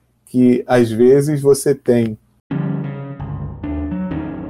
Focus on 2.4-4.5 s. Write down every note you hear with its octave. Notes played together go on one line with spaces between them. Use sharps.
D3 F3 G3 C#4
C#3
G1 C#2
D#2 D4
F#3
G#1 E2 D#3 C#4